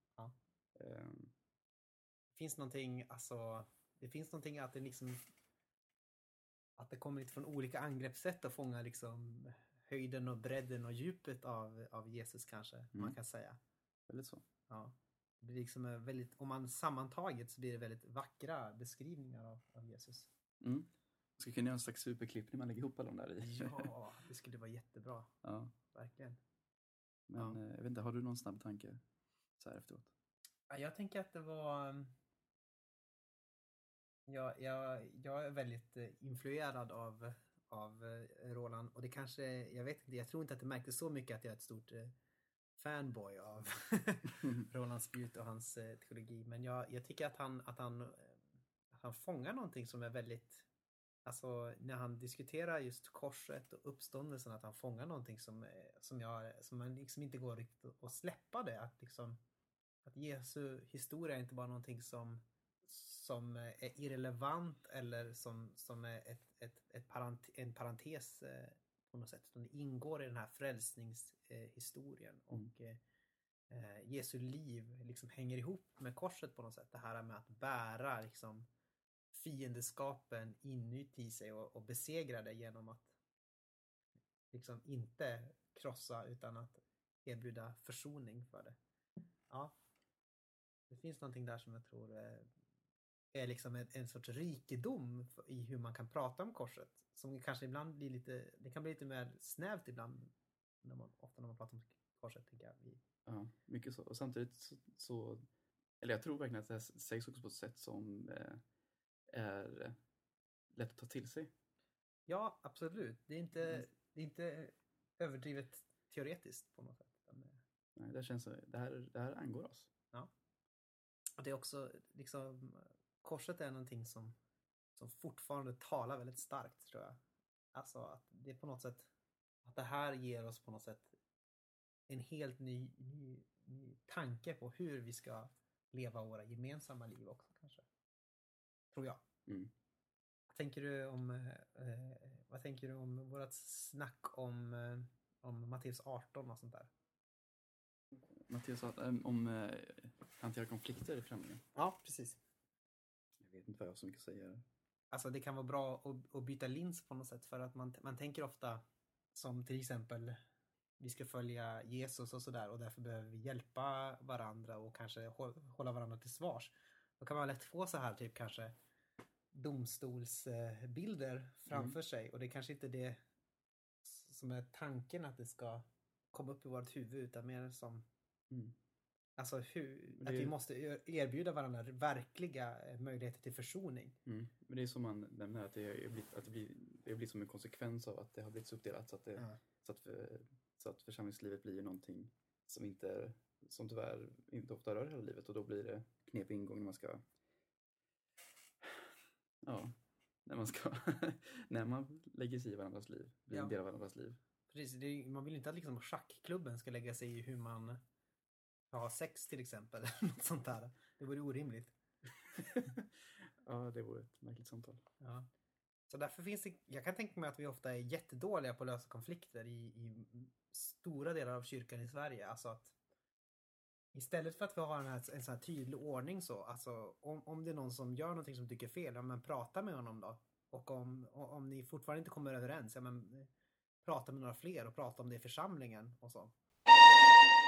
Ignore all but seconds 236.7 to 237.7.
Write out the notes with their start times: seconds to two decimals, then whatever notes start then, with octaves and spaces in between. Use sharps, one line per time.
236.87 A#5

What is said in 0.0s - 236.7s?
Ja. Det finns någonting, alltså, det finns någonting att det liksom att det kommer lite från olika angreppssätt att fånga liksom höjden och bredden och djupet av, av Jesus kanske, man Mm. kan säga. Väldigt så. Ja. Det blir liksom en väldigt, om man sammantaget så blir det väldigt vackra beskrivningar av, av Jesus. Mm. Jag skulle kunna göra en slags superklipp när man lägger ihop alla de där i. Ja, det skulle vara jättebra. ja. Verkligen. Men Ja. eh, jag vet inte, har du någon snabb tanke så här efteråt? Ja, Jag tänker att det var... um, Jag, jag, jag är väldigt eh, influerad av, av eh, Roland och det kanske, jag vet inte, jag tror inte att det märktes så mycket att jag är ett stort eh, fanboy av Roland Spjut och hans eh, teologi. Men jag, jag tycker att han, att, han, eh, att han fångar någonting som är väldigt Alltså när han diskuterar just korset och uppståndelsen att han fångar någonting som, eh, som, jag, som man liksom inte går riktigt att släppa det. Att liksom att Jesu historia är inte bara någonting som, som är irrelevant eller som, som är ett, ett, ett parent, en parentes eh, på något sätt. Utan det ingår i den här frälsningshistorien. Mm. Och eh, eh, Jesu liv liksom hänger ihop med korset på något sätt. Det här med att bära liksom fiendeskapen inuti sig och, och besegra det genom att liksom inte krossa utan att erbjuda försoning för det. Ja. Det finns någonting där som jag tror eh, är liksom en, en sorts rikedom i hur man kan prata om korset. Som kanske ibland blir lite, det kan bli lite mer snävt ibland. När man, ofta när man pratar om korset tänker jag. Ja, mycket så. Och samtidigt så, så eller jag tror verkligen att det här sägs också på ett sätt som eh, är lätt att ta till sig. ja, absolut. Det är inte, Mm. det är inte överdrivet teoretiskt på något sätt. Nej, det, känns, det, här, det här angår oss. Och det är också liksom korset är någonting som, som fortfarande talar väldigt starkt tror jag. Alltså att det är på något sätt att det här ger oss på något sätt en helt ny, ny, ny tanke på hur vi ska leva våra gemensamma liv också kanske. Tror jag. Mm. Vad tänker du om, eh, vad tänker du om vårat snack om, eh, om Matteus 18 och sånt där? Att, eh, om eh, hantera konflikter i främlingen. Ja, precis. Vet inte vad jag har så mycket att säga. Alltså det kan vara bra att, att byta lins på något sätt för att man, man tänker ofta som till exempel vi ska följa Jesus och sådär och därför behöver vi hjälpa varandra och kanske hå- hålla varandra till svars. Då kan man lätt få så här typ kanske domstolsbilder framför sig och det är kanske inte det som är tanken att det ska komma upp i vårt huvud utan mer som Mm. Alltså hur, Men att det- vi måste erbjuda varandra verkliga eh, möjligheter till försoning. Mm. Men det är som man nämner, att det, är blivit, att det, blir, det blir som en konsekvens av att det har blivit så uppdelat så att, det, Ja. så att, för, så att församlingslivet blir någonting som inte är- som tyvärr inte ofta rör hela livet och då blir det knepig ingång när man ska ja, när man ska när man lägger sig i varandras liv, blir en Ja. del av varandras liv. Precis, det är, man vill inte att liksom schackklubben ska lägga sig i hur man har sex till exempel. Något sånt där. Det vore orimligt. ja, det vore ett märkligt samtal. Ja. Så därför finns det, jag kan tänka mig att vi ofta är jättedåliga på att lösa konflikter i, i stora delar av kyrkan i Sverige. Alltså att istället för att vi har en, här, en sån här tydlig ordning så, alltså om, om det är någon som gör någonting som tycker fel, ja men prata med honom då. Och om, om ni fortfarande inte kommer överens, ja men prata med några fler och prata om det i församlingen och så.